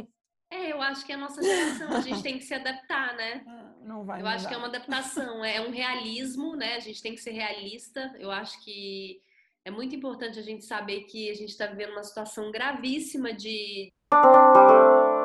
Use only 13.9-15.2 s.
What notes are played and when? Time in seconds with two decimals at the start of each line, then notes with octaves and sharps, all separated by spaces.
14.12 D4
14.23 C4
14.34 D4
14.55 G3
14.69 A3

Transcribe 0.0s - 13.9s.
É, eu acho que é a nossa geração, a gente tem que se adaptar, né? Não vai Eu mudar. acho que é uma adaptação, é um realismo, né? A gente tem que ser realista. Eu acho que É muito importante a gente saber que a gente está vivendo uma situação gravíssima de,